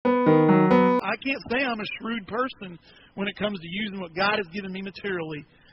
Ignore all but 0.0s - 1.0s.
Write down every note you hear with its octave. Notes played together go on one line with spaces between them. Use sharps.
B3
D#3
F#3
B3